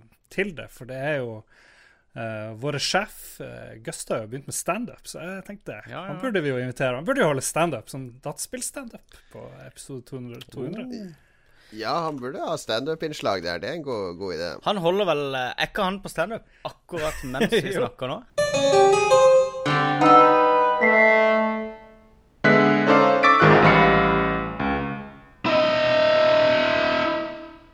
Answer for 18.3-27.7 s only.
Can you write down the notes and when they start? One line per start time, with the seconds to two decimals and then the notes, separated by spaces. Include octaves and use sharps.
18.38 D5
18.54 C#4
18.72 G4
18.93 G#4
19.11 C5
19.66 D3 G3 C4
20.01 G3 D#4 B4 F#5 E6
20.81 A3 B6 C7
22.44 D3 G#3 B3 E5 F#6 B6
22.87 C#4 D#4 A4 C5 D5 F5
23.23 C#6 D6 E6 A6 B6 D7
23.40 G#1 G#2 D#3 F4 G#4 F#6
23.62 A1 G3 F5 B5 C#7
24.60 C#2
25.46 E4 D#5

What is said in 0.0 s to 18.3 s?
til det, for det er jo Uh, våre sjef uh, Gustav har begynt med standup, så jeg tenkte ja, ja. han burde vi jo invitere. Han burde jo holde standup som dataspillstandup på episode 200. 200. Oh. Ja, han burde ha standup-innslag der. Det er en god, god, idé. Han holder vel eh, Er ikke han på standup akkurat mens vi snakker nå?